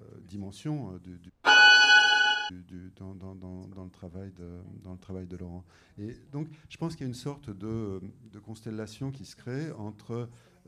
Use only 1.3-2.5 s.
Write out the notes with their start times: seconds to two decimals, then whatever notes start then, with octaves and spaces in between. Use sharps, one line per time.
1.44 G#5 F#6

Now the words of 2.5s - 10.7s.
du, dans, dans, dans, le travail de, dans le travail de Laurent. Et donc, je pense qu'il y a une sorte de, de constellation qui se crée entre